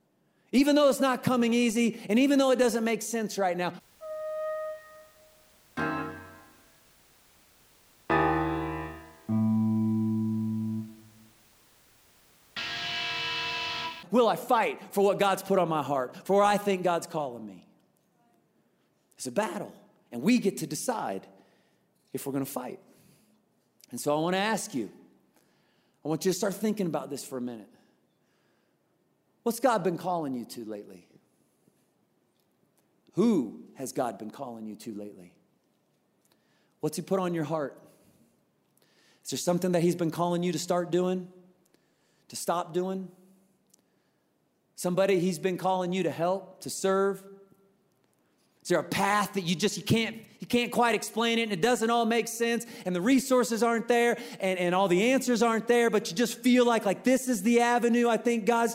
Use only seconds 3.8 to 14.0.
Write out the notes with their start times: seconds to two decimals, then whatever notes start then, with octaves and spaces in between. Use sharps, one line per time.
4.03 D#5
5.77 F#2 D#3 A#3 C4 C#4 E5
8.10 D#2 E4 G4 G#5 D#6 A6
9.29 A2 E4
12.57 A#3 E4